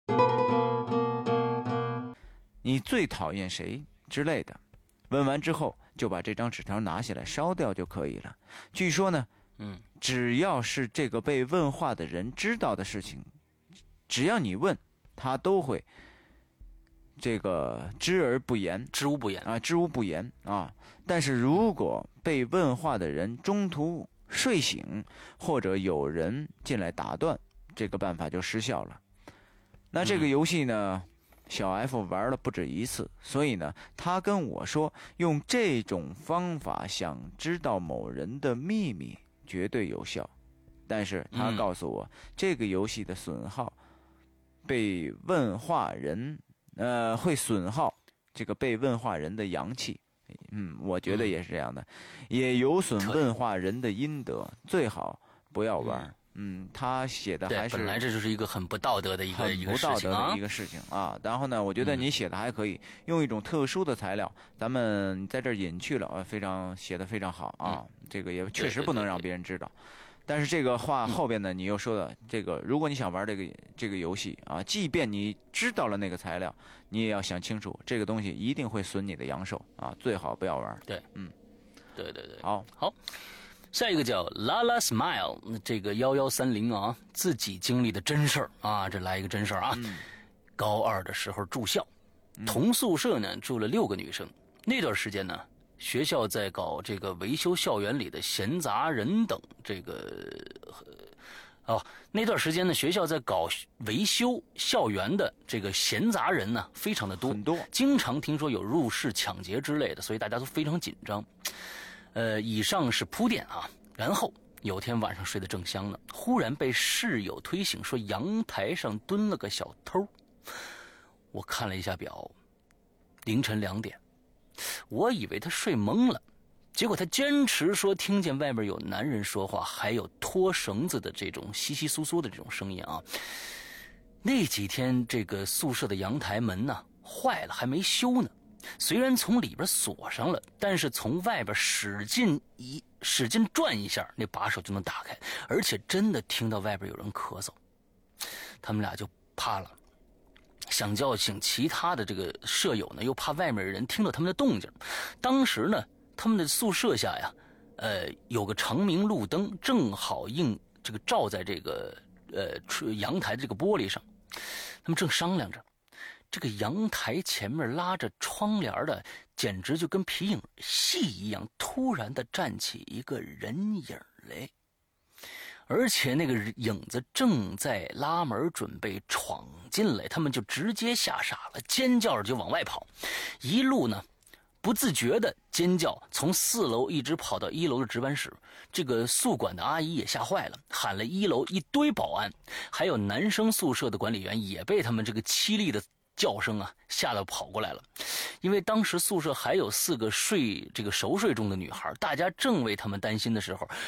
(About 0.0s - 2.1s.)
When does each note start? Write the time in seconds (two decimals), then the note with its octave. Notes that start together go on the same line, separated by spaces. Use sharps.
0.09 B2 A#3 G#4
0.19 B4
0.29 A#4
0.38 B4
0.48 B2 A#3
0.87 B2 A#3
1.26 B2 A#3
1.66 B2 A#3